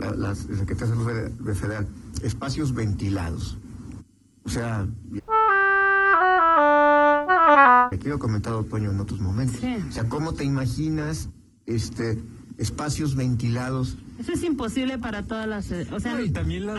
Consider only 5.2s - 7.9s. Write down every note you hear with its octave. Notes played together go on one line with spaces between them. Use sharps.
A4
G4
E4
F#4
E4
D4
F#4
E4
D4
C#4
B3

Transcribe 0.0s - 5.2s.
la, la Secretaría de Salud Federal, espacios ventilados. O sea, y